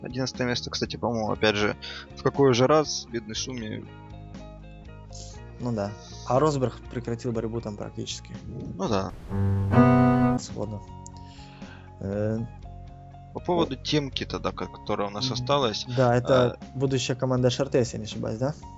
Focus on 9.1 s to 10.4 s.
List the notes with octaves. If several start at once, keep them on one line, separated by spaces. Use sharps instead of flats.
G2
C3 B3